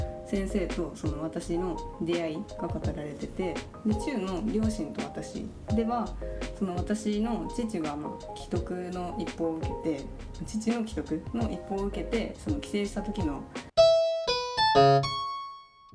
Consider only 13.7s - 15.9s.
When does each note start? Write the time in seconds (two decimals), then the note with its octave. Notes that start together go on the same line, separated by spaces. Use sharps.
13.78 E5
14.28 B4
14.58 A5
14.75 C#3
15.03 C#6